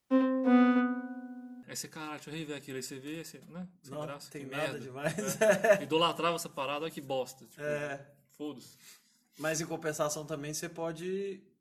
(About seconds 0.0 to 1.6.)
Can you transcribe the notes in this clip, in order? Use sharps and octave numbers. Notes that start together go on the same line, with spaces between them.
C4
B3